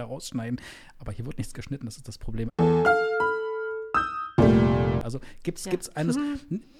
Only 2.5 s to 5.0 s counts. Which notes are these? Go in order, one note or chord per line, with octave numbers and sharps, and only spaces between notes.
E2 A4
F5 F6
B5
D#6 E6 G6
F1 A#2 G3 A3